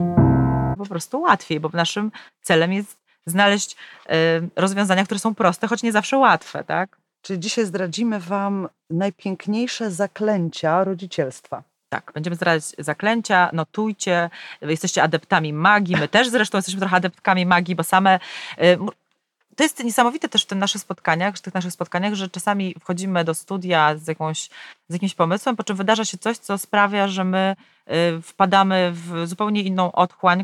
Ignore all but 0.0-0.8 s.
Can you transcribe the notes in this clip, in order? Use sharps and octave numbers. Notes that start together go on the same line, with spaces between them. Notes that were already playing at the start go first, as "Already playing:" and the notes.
Already playing: F3
C2